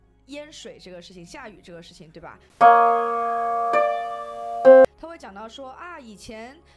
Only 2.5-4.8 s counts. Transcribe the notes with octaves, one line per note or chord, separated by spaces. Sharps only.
A#3 C#5 D#5
D5
C4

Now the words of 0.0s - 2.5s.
淹水这个事情，下雨这个事情，对吧？